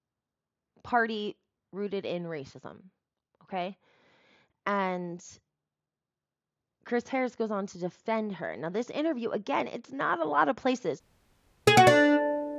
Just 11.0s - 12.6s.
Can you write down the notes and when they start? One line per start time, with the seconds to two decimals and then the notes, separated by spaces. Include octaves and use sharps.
11.67 G#4
11.77 F#4
11.87 D4